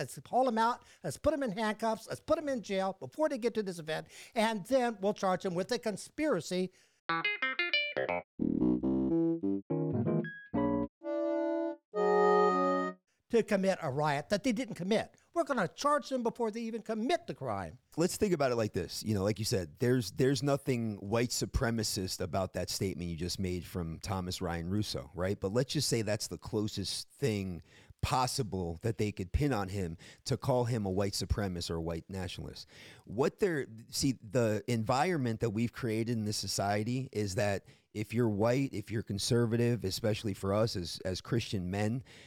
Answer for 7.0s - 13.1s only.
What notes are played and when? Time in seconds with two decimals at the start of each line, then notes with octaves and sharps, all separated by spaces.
7.09 E3
7.25 G#4
7.42 C4
7.59 F4
7.73 D5
7.97 C2
8.09 F2
8.39 D#1
8.60 B1
8.83 C2
9.10 E3
9.42 G2
9.70 D#3 C#4 F4
9.92 G#2 B2 G#3 A#3
10.05 D#3 E3 G#3 A#3 F4
10.24 G#6
10.53 B1 A#3 D4 G#4 C#5 B5
11.04 D4 E4
11.96 F#3 G#4 D#5
12.52 C#4